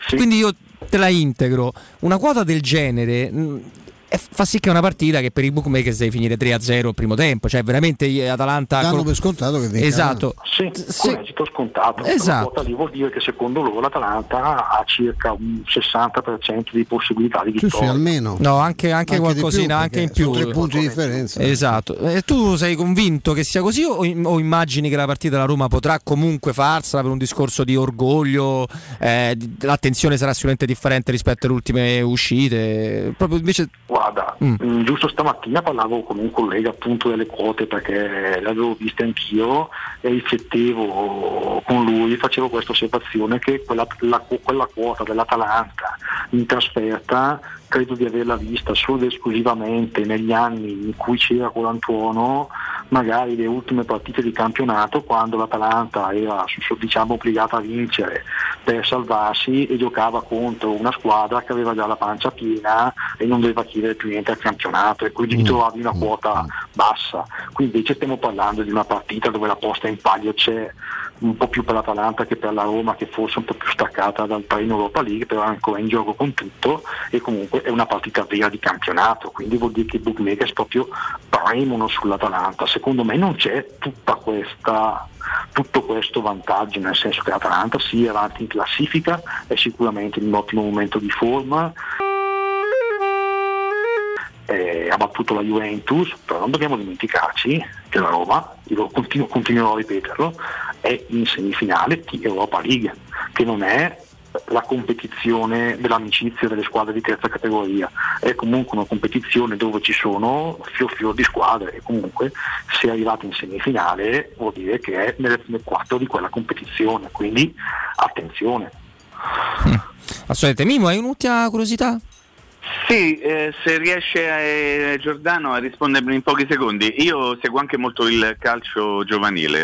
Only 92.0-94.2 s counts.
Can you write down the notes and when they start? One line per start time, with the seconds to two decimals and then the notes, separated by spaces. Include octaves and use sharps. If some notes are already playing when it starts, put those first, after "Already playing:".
Already playing: G4
92.63 G#4
92.72 C5
92.81 A#4
92.90 G#4
92.99 G4
93.71 G#4
93.84 A#4
93.97 G#4